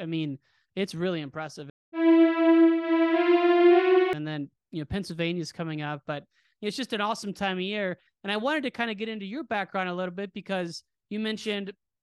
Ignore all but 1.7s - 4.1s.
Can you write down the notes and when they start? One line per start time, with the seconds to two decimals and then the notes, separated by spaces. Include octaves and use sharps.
1.92 E4
2.80 E4
3.09 F4
3.67 F#4